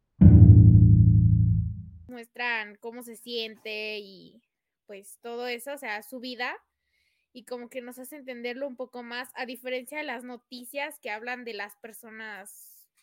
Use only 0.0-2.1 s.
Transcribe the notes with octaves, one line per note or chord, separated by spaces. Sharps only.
A1 E2 G2